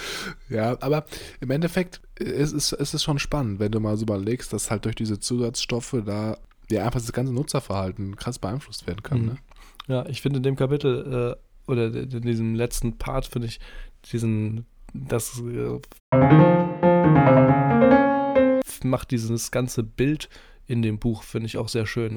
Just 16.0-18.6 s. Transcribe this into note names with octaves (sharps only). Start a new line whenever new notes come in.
C3
C#3
D#3
F3
F3
D#3
C#3
C3
C3
C#3
A#3
C4
C#4
C4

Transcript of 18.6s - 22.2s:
macht dieses ganze Bild in dem Buch finde ich auch sehr schön.